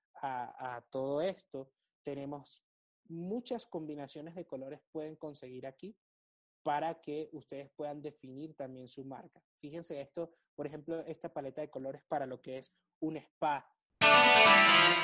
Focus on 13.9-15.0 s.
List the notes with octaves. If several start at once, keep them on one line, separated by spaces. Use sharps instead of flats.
A3 D4
B3
B3
A3
G3 E4
F3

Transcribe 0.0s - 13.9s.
a, todo esto. Tenemos muchas combinaciones de colores pueden conseguir aquí para que ustedes puedan definir también su marca. Fíjense esto, por ejemplo, esta paleta de colores para lo que es un spa,